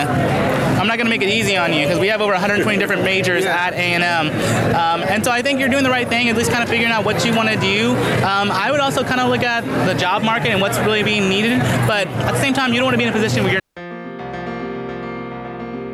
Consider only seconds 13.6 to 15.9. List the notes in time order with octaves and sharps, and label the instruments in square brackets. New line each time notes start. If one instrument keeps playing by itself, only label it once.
[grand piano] F3
A#3
C3
C2
F3
A#3
C3
C2
F3
A#3
C3
C2
F3
A#3
C3